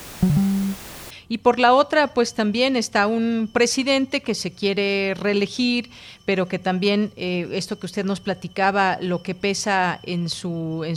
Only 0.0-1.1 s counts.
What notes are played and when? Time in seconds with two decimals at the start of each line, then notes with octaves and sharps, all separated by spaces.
0.22 F#3
0.29 D3
0.36 G3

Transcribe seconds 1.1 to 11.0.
Y por la otra, pues también está un presidente que se quiere reelegir, pero que también eh, esto que usted nos platicaba, lo que pesa en su, en